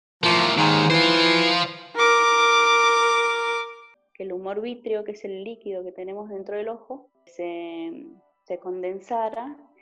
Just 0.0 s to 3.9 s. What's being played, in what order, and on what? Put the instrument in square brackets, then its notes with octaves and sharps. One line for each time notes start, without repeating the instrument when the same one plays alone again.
[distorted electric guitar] A2 A#3 [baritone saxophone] F3
[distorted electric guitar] D#2 D#3 [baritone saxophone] G#2
[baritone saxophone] E3 [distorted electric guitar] F4 C5
[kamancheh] A#4 D6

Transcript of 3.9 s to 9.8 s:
que el humor vítreo, que es el líquido que tenemos dentro del ojo, se, se condensara